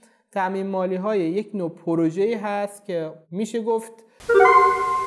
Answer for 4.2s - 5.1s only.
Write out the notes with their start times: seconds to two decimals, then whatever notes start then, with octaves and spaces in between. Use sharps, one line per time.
4.29 A#4
4.34 G4
4.39 F#5
4.45 C6